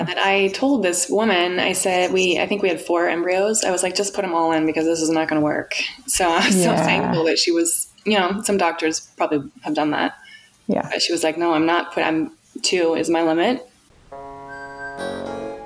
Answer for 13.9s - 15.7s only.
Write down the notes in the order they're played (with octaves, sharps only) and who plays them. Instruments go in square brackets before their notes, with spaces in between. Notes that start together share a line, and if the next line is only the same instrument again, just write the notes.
[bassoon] C#3
[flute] G6
[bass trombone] F#1 [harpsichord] F#2 G4 C#5
[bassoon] A2 [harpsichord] A#3 [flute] G#5